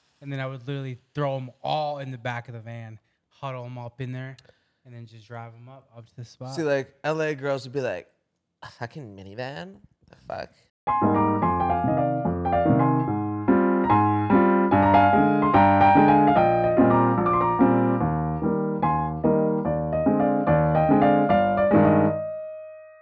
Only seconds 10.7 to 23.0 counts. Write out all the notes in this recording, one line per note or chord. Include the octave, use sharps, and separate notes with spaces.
G#5 C6
G#2 G3 A#3 D#4
A#5 D6
F2 G#5 C6
G5
F5 G#5
C3 D#3 D#5
D5 F5
F2
G5
D5 F5
C3 D#3
G#5 C6
G#2
G3 C4 F4
A#5
G#2 G#5 C6
G3 C4 F4
G2 G#5
A#5
F5 G#5
D3 G#3
C6
G2 G5 A#5
G5 A#5
D3 G#3
F5 G#5
F5
A#1 D#5 G5
D#5
A#2 G3 C4 F4
A#5 D6
A#1
D6
C6
A#5 D6
A#2 G3 C4 F4
D#2
D#3 G3 A#3
D#2 G#5 C6
D#3 G3 A#3 D#5
D#2 D5
D#5
D3 G#3 C4
D5 F5
D#2 D5
D#5 G5
D3 G#3 C4
D5 F5
G1 D5 F5
D5
G2 D#3 G#3
D#5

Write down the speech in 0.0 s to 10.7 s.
and then I would literally throw them all in the back of the van, huddle them up in there, and then just drive them up up to the spot. See, like LA girls would be like, a fucking minivan? The fuck?